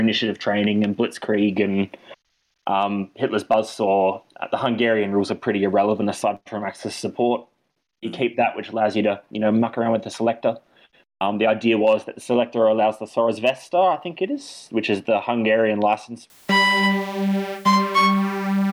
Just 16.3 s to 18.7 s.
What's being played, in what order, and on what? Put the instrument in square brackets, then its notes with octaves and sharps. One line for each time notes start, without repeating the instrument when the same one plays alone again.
[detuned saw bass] G3 [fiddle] B5
[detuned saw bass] G3 [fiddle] C6
[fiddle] C#6